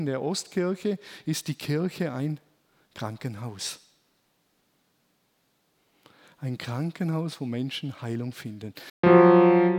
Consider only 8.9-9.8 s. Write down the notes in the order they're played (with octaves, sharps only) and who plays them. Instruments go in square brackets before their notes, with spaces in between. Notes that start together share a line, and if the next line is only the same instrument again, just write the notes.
[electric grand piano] F3 F#3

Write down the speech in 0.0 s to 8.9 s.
In der Ostkirche ist die Kirche ein Krankenhaus ein Krankenhaus, wo Menschen Heilung finden.